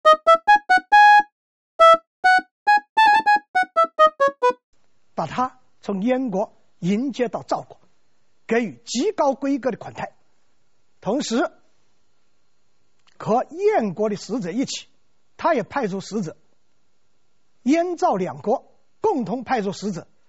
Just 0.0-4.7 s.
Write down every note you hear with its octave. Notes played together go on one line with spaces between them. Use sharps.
D#5
E5
G#5
F#5
G#5
E5
F#5
G#5
A5
G#5
A5
G#5
F#5
E5
D#5
C#5
B4